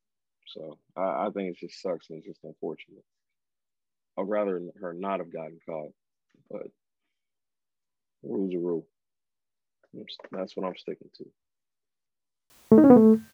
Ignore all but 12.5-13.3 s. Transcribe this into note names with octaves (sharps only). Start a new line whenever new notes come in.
A3
D#4
C#4
B3
A3